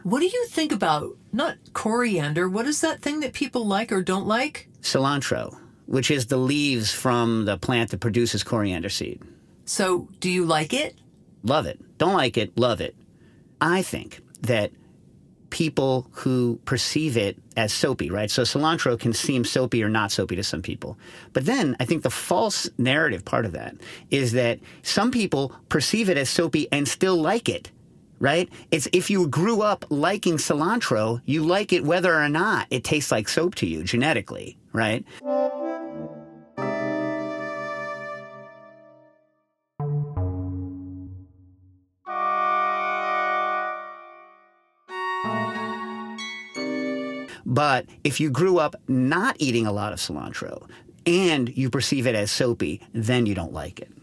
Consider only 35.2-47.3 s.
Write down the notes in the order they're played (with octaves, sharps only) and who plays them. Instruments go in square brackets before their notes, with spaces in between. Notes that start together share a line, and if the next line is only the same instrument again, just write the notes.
[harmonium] C4 D4
E4
D#2
[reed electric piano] C3 G#3 G4 [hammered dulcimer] D#4 E5 [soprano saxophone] D5
[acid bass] D3
F#2
[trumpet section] G3 F4 D#5 F#5 C#6 D6
[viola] F#4 A#5
[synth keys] A#2 G#3 A3
A3 G#5
C#6 B6
[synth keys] C3 D#3 C#7 [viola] D5